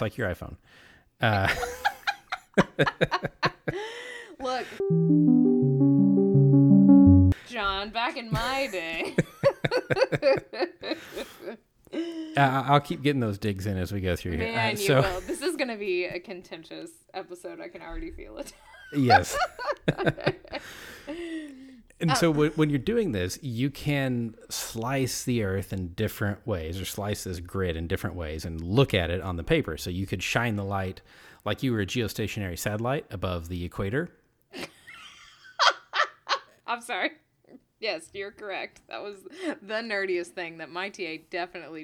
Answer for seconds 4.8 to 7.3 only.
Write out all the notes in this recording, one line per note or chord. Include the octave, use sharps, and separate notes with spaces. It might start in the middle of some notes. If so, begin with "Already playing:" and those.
Already playing: G4
E3
D4
B3
G4
C#3
C#4
G3
G4
C#3
C#4
G3
C#4
F#2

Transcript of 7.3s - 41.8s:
John, back in my day. Uh, I'll keep getting those digs in as we go through here. Man, Uh, you so will. This is going to be a contentious episode. I can already feel it. yes. and Oh. so when, when you're doing this, you can slice the Earth in different ways, or slice this grid in different ways, and look at it on the paper. So you could shine the light like you were a geostationary satellite above the equator. I'm sorry. Yes, you're correct. That was the nerdiest thing that my TA definitely